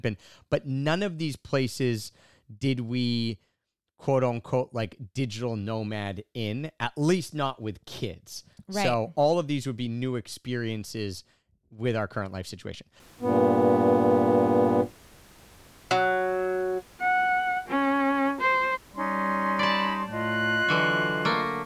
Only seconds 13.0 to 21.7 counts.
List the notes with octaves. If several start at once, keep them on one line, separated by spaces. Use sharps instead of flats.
G2 A#2 B3
F#3
F#5
C#4
C5
G3 C#4 D#4 C6
D5 A5 B5
A2 F4 D#5 F#6
D3 E3 F#3 F#4
A3 A#3